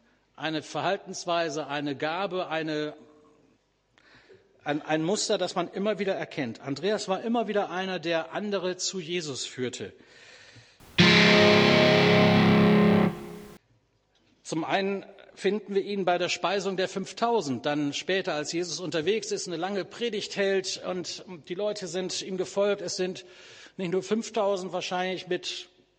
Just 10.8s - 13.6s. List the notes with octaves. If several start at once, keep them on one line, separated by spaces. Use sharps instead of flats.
F3 G#3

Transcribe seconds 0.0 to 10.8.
eine Verhaltensweise, eine Gabe, eine, ein, ein Muster, das man immer wieder erkennt. Andreas war immer wieder einer, der andere zu Jesus führte.